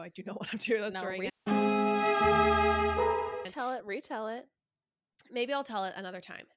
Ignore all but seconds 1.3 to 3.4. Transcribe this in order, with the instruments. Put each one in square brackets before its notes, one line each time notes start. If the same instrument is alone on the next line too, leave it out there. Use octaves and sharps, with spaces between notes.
[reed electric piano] G#3 C4 [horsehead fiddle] G#4 E5
[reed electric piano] D#2 A3
A4 B4 A#5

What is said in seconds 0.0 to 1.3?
I do not want to do that No, story again.